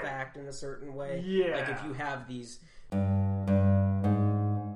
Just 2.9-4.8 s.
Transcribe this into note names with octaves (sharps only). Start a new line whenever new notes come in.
G2
G2
G#2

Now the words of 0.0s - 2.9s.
the fact in a certain way. Yeah. Like if you have these